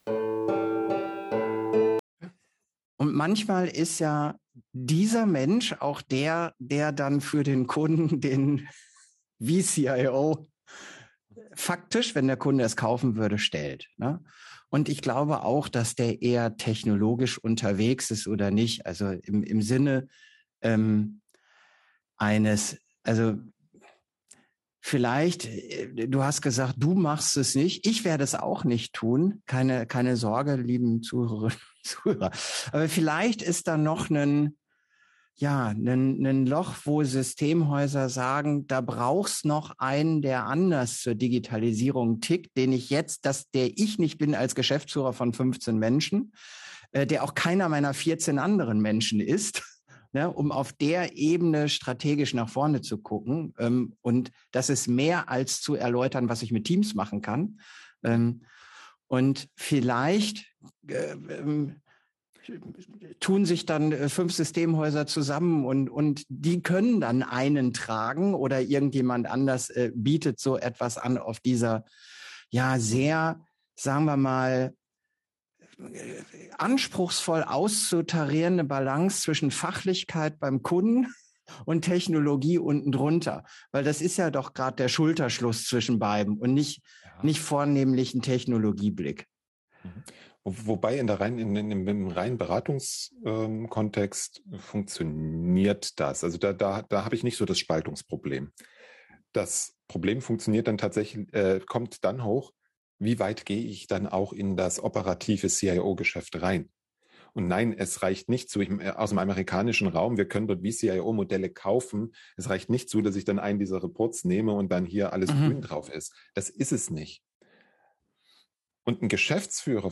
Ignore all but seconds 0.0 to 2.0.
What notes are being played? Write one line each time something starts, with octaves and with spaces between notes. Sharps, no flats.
A2
G3
G3
A2
A3